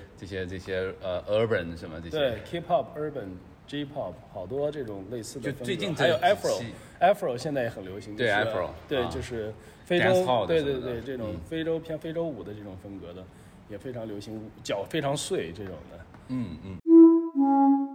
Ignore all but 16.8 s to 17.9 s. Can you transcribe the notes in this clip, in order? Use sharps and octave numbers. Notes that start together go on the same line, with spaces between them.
E4
C#4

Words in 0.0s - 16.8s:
这些这些呃 urban 什么这些。对，K-pop、Urban、J-pop，好多这种类似的就风格。最近这还有几 Afro 期。Afro 现在也很流行。对就是 Afro，对，啊就是非洲对对对，这种嗯非洲偏非洲舞的这种风格的 也非常流行，脚非常碎这种的，嗯嗯。